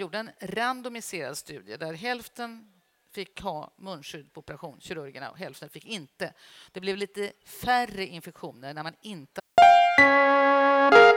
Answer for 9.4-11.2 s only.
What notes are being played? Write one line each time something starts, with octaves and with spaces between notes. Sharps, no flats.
F5 G5
C#4 B6
G#4 A#4 F5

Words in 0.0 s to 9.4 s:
gjorde en randomiserad studie där hälften fick ha munskydd på operation, kirurgerna, och hälften fick inte. Det blev lite färre infektioner när man inte